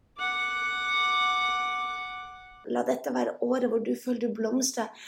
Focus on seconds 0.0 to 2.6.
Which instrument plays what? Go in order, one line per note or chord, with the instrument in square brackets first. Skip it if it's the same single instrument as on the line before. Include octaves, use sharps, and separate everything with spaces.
[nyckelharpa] F#5 D6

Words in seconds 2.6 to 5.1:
La dette være året hvor du føler du blomstrer.